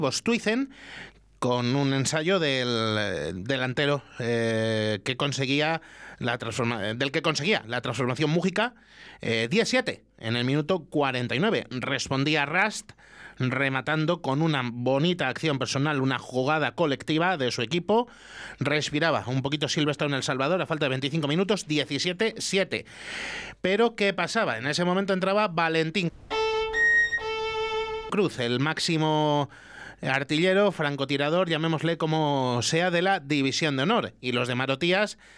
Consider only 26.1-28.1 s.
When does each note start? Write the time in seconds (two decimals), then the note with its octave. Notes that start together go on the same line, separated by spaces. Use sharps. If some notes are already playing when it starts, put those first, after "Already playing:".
26.31 A4
26.74 A#6
27.20 A4